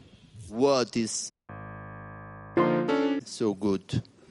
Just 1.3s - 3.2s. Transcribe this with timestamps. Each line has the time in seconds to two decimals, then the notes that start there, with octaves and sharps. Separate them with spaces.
1.49 G#1
2.57 D3 F3 A#3 D#4 F4 C6
2.88 C#4 D4 A4